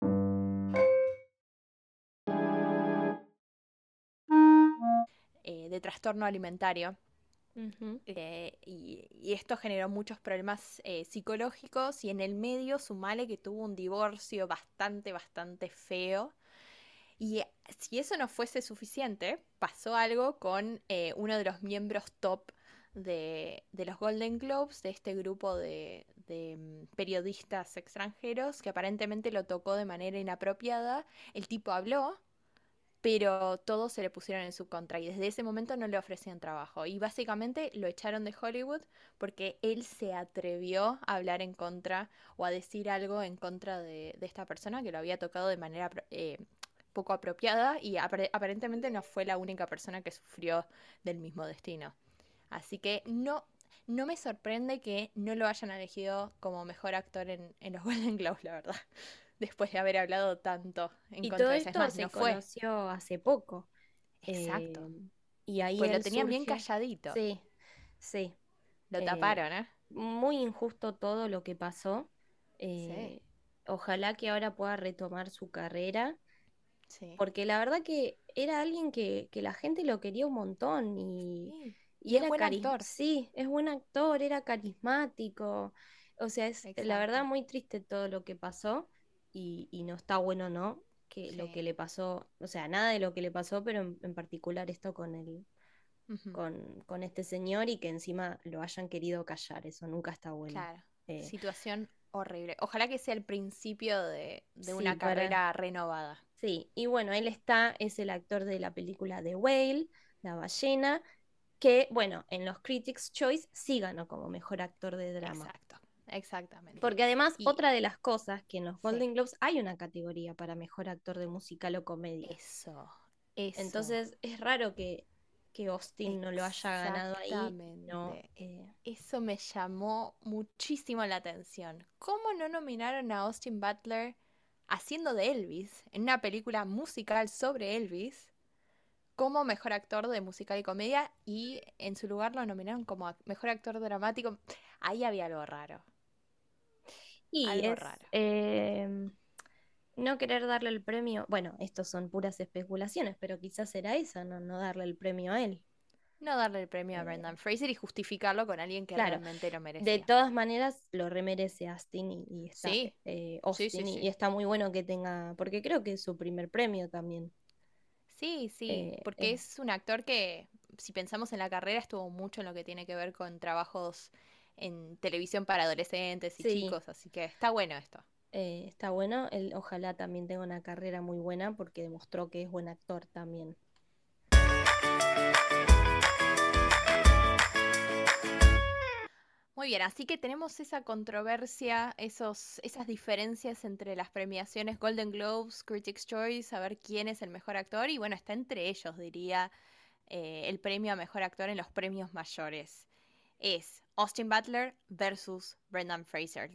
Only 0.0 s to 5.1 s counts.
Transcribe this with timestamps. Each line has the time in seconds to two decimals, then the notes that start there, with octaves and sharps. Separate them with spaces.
0.02 G2
0.74 C5 C#7
2.27 E3 G3 G#3 D4 G#4
4.31 D#4
4.78 A#3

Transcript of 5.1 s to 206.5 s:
eh, de trastorno alimentario. Eh, y, y esto generó muchos problemas eh, psicológicos y en el medio sumale que tuvo un divorcio bastante, bastante feo. Y eh, si eso no fuese suficiente, pasó algo con eh, uno de los miembros top de, de los Golden Globes, de este grupo de, de, mm, periodistas extranjeros, que aparentemente lo tocó de manera inapropiada. El tipo habló, pero todos se le pusieron en su contra y desde ese momento no le ofrecían trabajo. Y básicamente lo echaron de Hollywood porque él se atrevió a hablar en contra o a decir algo en contra de, de esta persona que lo había tocado de manera eh, poco apropiada y apare- aparentemente no fue la única persona que sufrió del mismo destino. Así que no, no me sorprende que no lo hayan elegido como mejor actor en, en los Golden Globes, la verdad. Después de haber hablado tanto en Y contra todo. Es esto más, se no fue. conoció hace poco. Exacto. Eh, y ahí Pues lo tenían bien calladito. Sí, sí. Lo Eh, taparon, ¿eh? muy injusto todo lo que pasó. Sí, Eh, ojalá que ahora pueda retomar su carrera, sí. porque la verdad que era alguien que, que la gente lo quería un montón y, Sí. y era buen actor. Sí, es buen actor, era carismático. O sea, es la verdad muy triste todo lo que pasó y, y no está bueno, ¿no? Que lo que le pasó, o sea, nada de lo que le pasó, pero en, en particular esto con el, con, con este señor y que encima lo hayan querido callar, eso nunca está bueno. Claro. Eh, Situación horrible. Ojalá que sea el principio de, de sí, una para, carrera renovada. Sí, y bueno, él está, es el actor de la película The Whale, La ballena, que, bueno, en los Critics' Choice sí ganó como mejor actor de drama. Exacto. Exactamente. Porque además, Y otra de las cosas que en los sí, Golden Globes hay una categoría para mejor actor de musical o comedia. eso. Eso. Entonces, es raro que, que Austin no lo haya ganado ahí. No, Exactamente. eh, Eso me llamó muchísimo la atención. ¿Cómo no nominaron a Austin Butler haciendo de Elvis en una película musical sobre Elvis como mejor actor de musical y comedia y en su lugar lo nominaron como mejor actor dramático? Ahí había algo raro, y algo es raro. eh, no querer darle el premio. Bueno, estos son puras especulaciones, pero quizás era esa, no, no darle el premio a él. No darle el premio a Eh, Brendan Fraser y justificarlo con alguien que claro, realmente lo de merecía. todas maneras lo remerece Austin y, y está Sí, eh, sí, sí, y, está muy bueno que tenga, porque creo que es su primer premio también. Sí, sí, Eh, porque es- es un actor que, si pensamos en la carrera, estuvo mucho en lo que tiene que ver con trabajos en televisión para adolescentes y sí, chicos, así que está bueno esto. eh, está bueno. Él ojalá también tenga una carrera muy buena porque demostró que es buen actor también. Muy bien, así que tenemos esa controversia, esos, esas diferencias entre las premiaciones Golden Globes, Critics' Choice, a ver quién es el mejor actor, y bueno, está entre ellos, diría, eh, el premio a mejor actor en los premios mayores. Es Austin Butler versus Brendan Fraser.